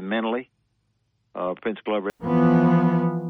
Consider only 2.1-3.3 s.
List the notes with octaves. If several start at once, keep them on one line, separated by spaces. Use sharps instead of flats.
E3 F3 B3